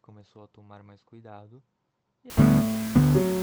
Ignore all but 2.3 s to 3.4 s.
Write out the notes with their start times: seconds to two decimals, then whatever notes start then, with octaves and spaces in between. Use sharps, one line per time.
2.37 D2 A2 D3 G3 B3
2.95 D2 D3 G3 B3
3.15 F#3